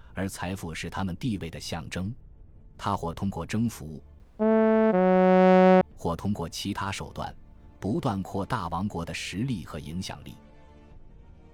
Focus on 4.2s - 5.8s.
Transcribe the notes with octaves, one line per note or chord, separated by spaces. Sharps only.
A3
F#3